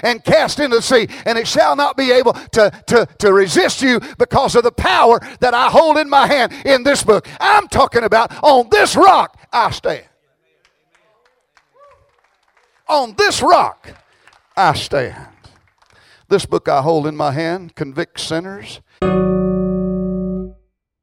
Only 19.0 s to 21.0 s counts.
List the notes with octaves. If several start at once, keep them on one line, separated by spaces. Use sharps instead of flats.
G#1 F#3 F#4 D5 D#6